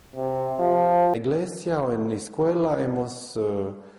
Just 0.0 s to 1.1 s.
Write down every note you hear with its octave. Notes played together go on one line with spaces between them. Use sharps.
C3
F3